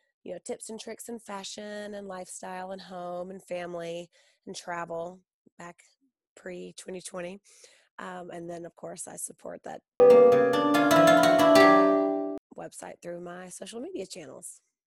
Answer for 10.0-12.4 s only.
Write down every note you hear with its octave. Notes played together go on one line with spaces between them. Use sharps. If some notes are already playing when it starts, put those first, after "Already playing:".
Already playing: C#3 G3 B3 G4
A#3
C#3
D4
C#4 F4
E4
F3
F4
E4
F#4
D4 E4
F#3 G4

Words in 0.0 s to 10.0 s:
you know tips and tricks in fashion and lifestyle and home and family and travel back pre 2020 um, and then of course i support that